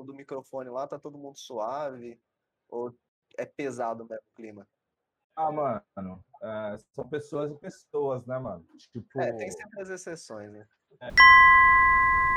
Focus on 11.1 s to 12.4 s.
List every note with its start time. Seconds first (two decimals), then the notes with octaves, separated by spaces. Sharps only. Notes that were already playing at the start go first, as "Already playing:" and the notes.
11.18 C6 G#6 B6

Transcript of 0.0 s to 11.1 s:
do microfone lá tá todo mundo suave? Ou é pesado mesmo o clima? Ah, mano, é, são pessoas e pessoas, né, mano? Tipo, É, tem sempre as exceções, né?